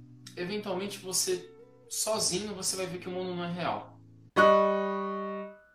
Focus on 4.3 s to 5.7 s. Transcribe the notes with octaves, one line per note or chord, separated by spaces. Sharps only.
G3 D#5 C#6 F#6